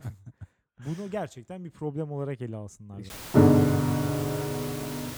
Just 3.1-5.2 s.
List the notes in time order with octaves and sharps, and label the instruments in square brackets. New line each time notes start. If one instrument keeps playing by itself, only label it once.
[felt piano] G1 G#2 B2 D3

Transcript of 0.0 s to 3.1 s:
bunu gerçekten bir problem olarak ele alsınlar bence.